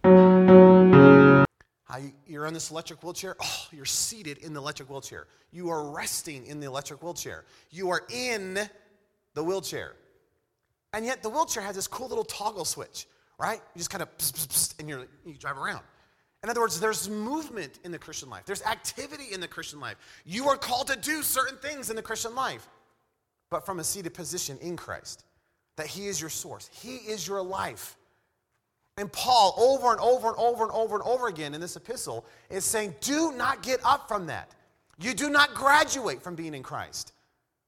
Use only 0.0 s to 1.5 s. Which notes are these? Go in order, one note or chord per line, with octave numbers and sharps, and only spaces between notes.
F#3
F#3
C#3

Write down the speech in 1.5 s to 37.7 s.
Uh, you're in this electric wheelchair. Oh, you're seated in the electric wheelchair. You are resting in the electric wheelchair. You are in the wheelchair. And yet the wheelchair has this cool little toggle switch, right? You just kind of and you're, you drive around. In other words, there's movement in the Christian life. There's activity in the Christian life. You are called to do certain things in the Christian life, but from a seated position in Christ. That He is your source. He is your life. And Paul, over and over and over and over and over again in this epistle, is saying, do not get up from that. You do not graduate from being in Christ.